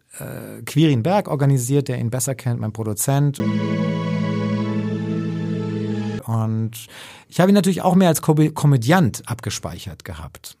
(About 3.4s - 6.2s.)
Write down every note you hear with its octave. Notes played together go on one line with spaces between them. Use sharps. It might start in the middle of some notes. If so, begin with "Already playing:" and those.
Already playing: A2 E3 G#3 B4 C#5 B5 C#6
B4 B5
A2 E3 G#3 A4 A5
G#4 G#5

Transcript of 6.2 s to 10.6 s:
Und ich habe ihn natürlich auch mehr als Ko Komödiant abgespeichert gehabt.